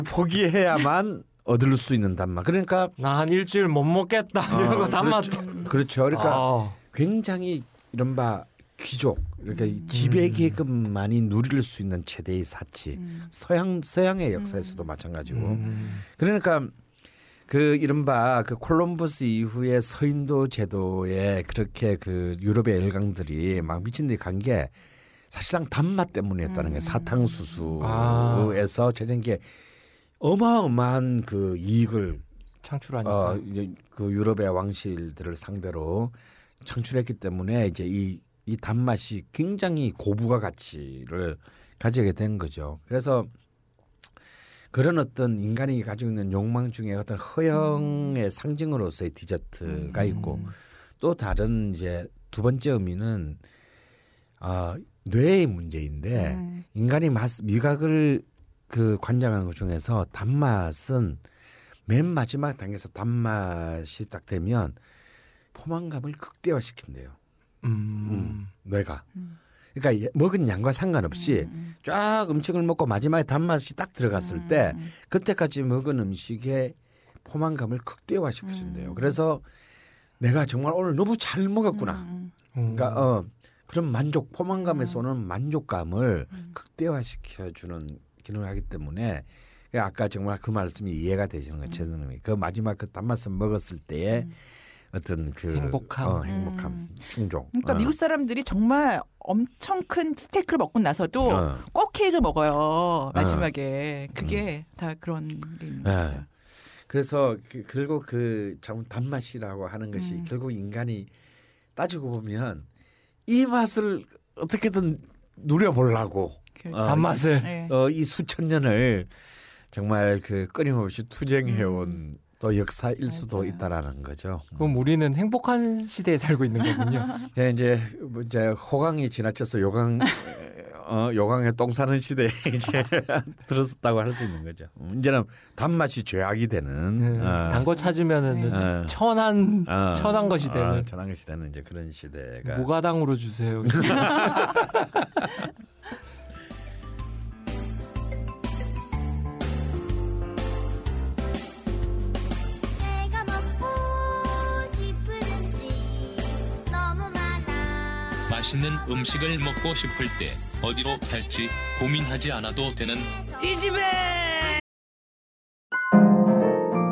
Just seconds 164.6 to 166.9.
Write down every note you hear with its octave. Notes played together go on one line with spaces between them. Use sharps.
C6 F#6
G#2 D3 F3 G3 G#3
G#2 C3 A3
D#4 A4 A#4 C#5
A#2 F3 D6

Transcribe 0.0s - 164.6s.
포기해야만 얻을 수 있는 단맛. 그러니까 나한 일주일 못 먹겠다 이러고 단맛. 그렇죠. 그러니까 아. 굉장히 이른바 귀족 이렇게 지배 계급만이 누릴 수 있는 최대의 사치. 서양 서양의 역사에서도 마찬가지고. 음. 그러니까 그 이른바 그 콜럼버스 이후에 서인도 제도에 그렇게 그 유럽의 열강들이 막 미친 듯이 간게 사실상 단맛 때문이었다는 거예요. 사탕수수에서 제된 게 어마어마한 그 이익을 창출하니까. 어, 이제 그 유럽의 왕실들을 상대로 창출했기 때문에 이제 이, 이 단맛이 굉장히 고부가 가치를 가지게 된 거죠. 그래서 그런 어떤 인간이 가지고 있는 욕망 중에 어떤 허영의 상징으로서의 디저트가 있고 또 다른 이제 두 번째 의미는 아 뇌의 문제인데 음. 인간이 맛 미각을 그 관장하는 것 중에서 단맛은 맨 마지막 단계에서 단맛이 딱 되면 포만감을 극대화시킨대요. 음. 음, 뇌가. 그러니까 예- 먹은 양과 상관없이 쫙 음식을 먹고 마지막에 단맛이 딱 들어갔을 때 그때까지 먹은 음식의 포만감을 극대화시켜준대요. 그래서 내가 정말 오늘 너무 잘 먹었구나. 그러니까 어 그런 만족 포만감에서 오는 만족감을 극대화시켜주는 기능을 하기 때문에 아까 정말 그 말씀이 이해가 되시는 거예요, 최 선생님이. 그 마지막 그 단맛을 먹었을 때의 어떤 그 행복함. 어, 행복함, 충족. 그러니까 어. 미국 사람들이 정말 엄청 큰 스테이크를 먹고 나서도 어. 꼭 케이크를 먹어요 마지막에 그게 다 그런 게 있는 예. 거죠. 그래서 그, 결국 그참 단맛이라고 하는 것이 음. 결국 인간이 따지고 보면 이 맛을 어떻게든 누려보려고 그렇죠. 어, 단맛을. 네. 어, 이 수천 년을 정말 그 끊임없이 투쟁해온 또 역사일 수도 음. 맞아요. 있다라는 거죠. 그럼 우리는 행복한 시대에 살고 있는 거군요. 이제 이제 뭐 이제 호강이 지나쳐서 요강 어 요강에 똥 사는 시대에 이제 들었었다고 할수 있는 거죠. 음, 이제는 단맛이 죄악이 되는 음, 어, 단거 찾으면은 네. 천한 어, 천한 것이 어, 되는 천한 것이 되는 이제 그런 시대가 무가당으로 주세요. 맛있는 음식을 먹고 싶을 때 어디로 갈지 고민하지 않아도 되는 이 집에